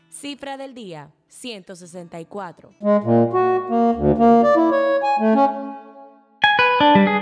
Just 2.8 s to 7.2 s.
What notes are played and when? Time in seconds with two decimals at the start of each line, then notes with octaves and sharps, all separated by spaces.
2.83 G#3
3.04 A#2
3.33 F#4
3.70 A#3
3.95 D2
4.18 A#3
4.43 D5
4.56 E4
4.71 C#5
5.03 G#5
5.19 A3
5.34 C#4
6.44 G#5
6.59 B4
6.80 D4
6.95 G3
7.07 G#4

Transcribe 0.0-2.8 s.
Cifra del día. 164.